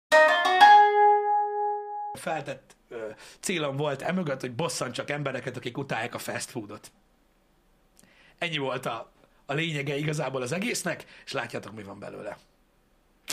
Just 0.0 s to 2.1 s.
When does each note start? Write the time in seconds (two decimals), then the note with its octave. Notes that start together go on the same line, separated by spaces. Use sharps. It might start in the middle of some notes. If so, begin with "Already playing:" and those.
0.12 D#4
0.28 F4
0.45 F#4
0.61 G#4